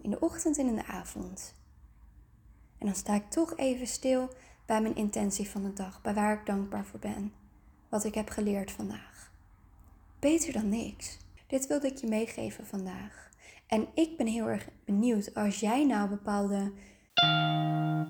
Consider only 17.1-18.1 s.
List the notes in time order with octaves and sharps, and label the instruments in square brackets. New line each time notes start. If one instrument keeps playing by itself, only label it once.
[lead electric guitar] D#3 F5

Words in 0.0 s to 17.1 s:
In de ochtend en in de avond. En dan sta ik toch even stil bij mijn intentie van de dag. Bij waar ik dankbaar voor ben. Wat ik heb geleerd vandaag. Beter dan niks. Dit wilde ik je meegeven vandaag. En ik ben heel erg benieuwd als jij nou bepaalde